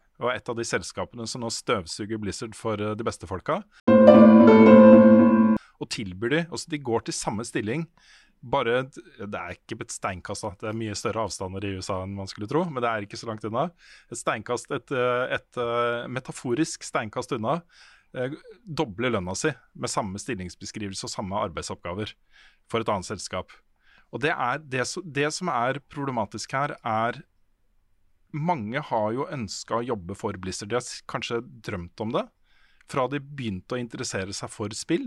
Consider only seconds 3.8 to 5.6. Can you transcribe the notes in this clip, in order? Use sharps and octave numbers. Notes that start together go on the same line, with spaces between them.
A2 C5
D5
A2
A2
A4
A2 C5
A2
A2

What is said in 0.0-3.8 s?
og et av de selskapene som nå støvsuger Blizzard for eh, de beste folka,